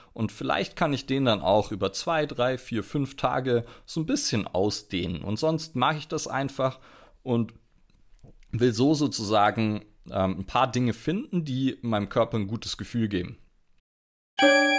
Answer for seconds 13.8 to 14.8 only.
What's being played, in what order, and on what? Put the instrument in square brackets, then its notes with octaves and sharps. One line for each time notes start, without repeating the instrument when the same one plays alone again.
[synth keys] D4 G5 [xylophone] C#5 F#7 [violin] G#6 D7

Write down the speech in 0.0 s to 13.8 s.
Und vielleicht kann ich den dann auch über zwei, drei, vier, fünf Tage so ein bisschen ausdehnen. Und sonst mache ich das einfach und will so sozusagen ähm, ein paar Dinge finden, die meinem Körper ein gutes Gefühl geben.